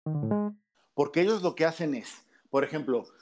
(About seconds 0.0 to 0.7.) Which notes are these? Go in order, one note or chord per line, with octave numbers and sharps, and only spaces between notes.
D#3
D3
A2
G#3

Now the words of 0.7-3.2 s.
porque ellos lo que hacen es, por ejemplo,